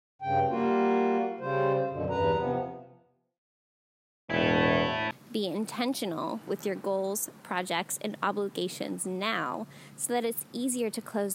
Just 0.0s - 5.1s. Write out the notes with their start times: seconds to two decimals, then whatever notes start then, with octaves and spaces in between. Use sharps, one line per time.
0.22 G2 C#3 G5
0.49 G3 A#3 F4 F#4
1.40 C#3 G3 C5
1.90 F#2 B2 D3
2.10 E2 G2 B4 A#5
2.37 C3 F3 B3
4.30 E1 E4 A4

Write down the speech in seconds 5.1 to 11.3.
be intentional with your goals, projects, and obligations now so that it's easier to close